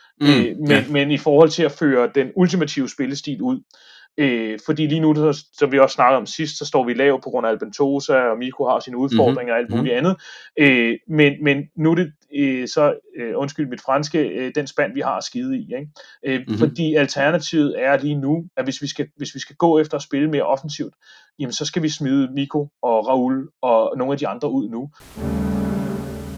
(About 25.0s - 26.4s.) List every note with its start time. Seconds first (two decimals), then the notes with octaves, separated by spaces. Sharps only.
25.18 D#2 C#3 G3 A3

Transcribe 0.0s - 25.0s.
Mm, øh, men, ja. men i forhold til at føre den ultimative spillestil ud, Øh, fordi lige nu, som vi også snakkede om sidst, så står vi lav på grund af Albentosa, og Miko har sine udfordringer mm-hmm. og alt muligt mm-hmm. andet. Øh, men, men nu er det øh, så, øh, undskyld mit franske, øh, den spand, vi har skide i. Ikke? Øh, mm-hmm. Fordi alternativet er lige nu, at hvis vi, skal, hvis vi skal gå efter at spille mere offensivt, jamen så skal vi smide Miko og Raul og nogle af de andre ud nu,